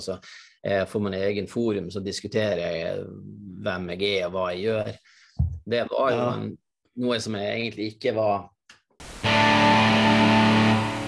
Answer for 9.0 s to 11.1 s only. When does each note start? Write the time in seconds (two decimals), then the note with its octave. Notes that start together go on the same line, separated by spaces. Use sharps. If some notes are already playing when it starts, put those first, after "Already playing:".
9.24 A2 D4